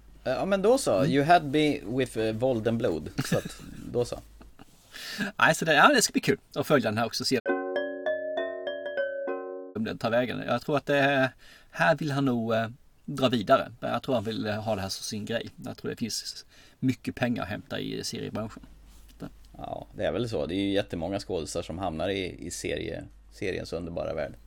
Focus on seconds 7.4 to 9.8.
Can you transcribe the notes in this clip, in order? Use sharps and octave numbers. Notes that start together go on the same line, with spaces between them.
C#4 F#4 A#4 C#5
D5
D#5
C#4 F#4 A#4 C#5 E5
D5
D5
C#5
C#4 F#4 A#4 C#5